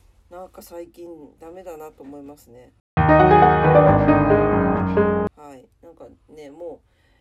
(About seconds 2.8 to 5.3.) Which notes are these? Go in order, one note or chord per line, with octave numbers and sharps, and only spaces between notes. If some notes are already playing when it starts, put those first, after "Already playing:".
D#2
D#4 D#5
F#3 F#4 F#5
G#4 G#5
A#3 F#4 F#5
D#3 B4
D4 D5
G#1 D4 D5
D3 D#4 D#5
G#3
F#2
F#2
G#3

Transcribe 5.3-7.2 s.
はい。なんかねも